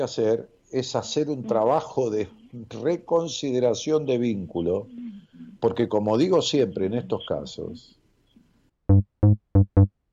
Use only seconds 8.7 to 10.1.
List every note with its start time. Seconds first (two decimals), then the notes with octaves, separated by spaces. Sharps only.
8.89 G2
9.23 G#2
9.55 G2
9.77 G2